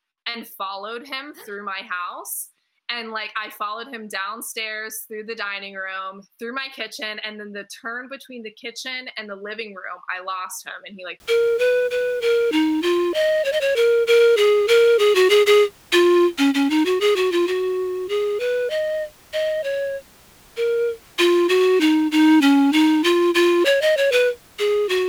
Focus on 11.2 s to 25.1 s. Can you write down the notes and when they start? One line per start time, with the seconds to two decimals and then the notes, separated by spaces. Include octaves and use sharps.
11.28 A#4
11.59 B4
11.91 B4
12.21 A#4
12.52 D#4
12.83 F4
13.14 D#5
13.45 C#5
13.53 D#5
13.61 C#5
13.76 A#4
14.07 A#4
14.37 G#4
14.68 A#4
14.99 G#4
15.15 F#4
15.30 G#4
15.46 G#4
15.92 F4
16.38 C#4
16.54 C#4
16.70 D#4
16.85 F#4
17.01 G#4
17.16 F#4
17.32 F4
17.48 F#4
18.09 G#4
18.40 B4
18.70 D#5
19.33 D#5
19.64 C#5
20.57 A#4
21.19 F4
21.49 F#4
21.81 D#4
22.12 D#4
22.42 C#4
22.73 D#4
23.04 F4
23.35 F4
23.65 C#5
23.82 D#5
23.97 C#5
24.12 B4
24.59 G#4
24.89 F#4